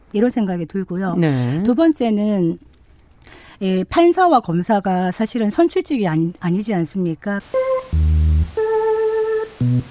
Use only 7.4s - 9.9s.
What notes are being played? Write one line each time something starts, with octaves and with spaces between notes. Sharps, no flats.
C5
D#2
A4
B2